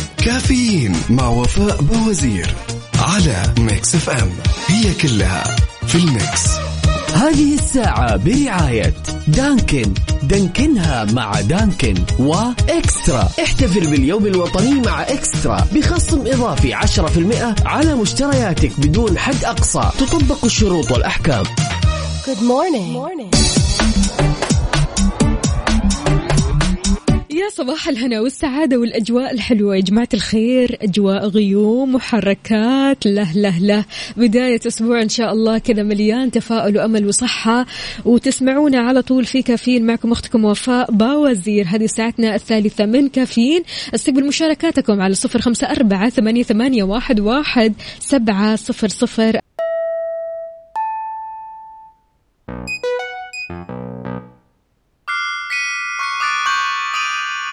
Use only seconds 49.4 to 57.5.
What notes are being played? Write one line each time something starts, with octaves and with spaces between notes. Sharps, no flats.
E5
A5
B1
D#7
B4
F#5
D#7
F2
B1
B1
D6 F6 F#6 C7
B6 C#7 D#7
C#6 F#6 C#7
D6 D#6 F#6 A6 D7
C#6 F#6 G6 F#7
D#6 A6 D7 D#7 F7 F#7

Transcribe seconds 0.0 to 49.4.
كافيين مع وفاء باوزير. على Mix FM. هي كلها في ال mix. هذه الساعة برعاية Dunkin. دانكنها مع Dunkin و eXtra احتفل باليوم الوطني مع eXtra. بخصم إضافي 10% على مشترياتك بدون حد أقصى. تطبق الشروط والأحكام. يا صباح الهنا والسعادة والأجواء الحلوة يا جماعة الخير. أجواء غيوم وحركات. له له له. بداية أسبوع إن شاء الله كذا مليان تفاؤل وأمل وصحة. وتسمعونا على طول في كافيين. معكم أختكم وفاء باوزير. هذه ساعتنا الثالثة من كافيين. استقبل مشاركاتكم على صفر خمسة أربعة ثمانية, ثمانية واحد, واحد سبعة صفر صفر.